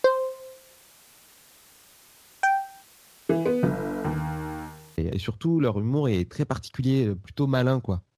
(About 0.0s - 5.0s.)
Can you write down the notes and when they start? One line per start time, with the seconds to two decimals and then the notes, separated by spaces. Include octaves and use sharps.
0.04 C5
2.43 G5
3.29 E3
3.46 B3
3.63 G1
4.05 D#2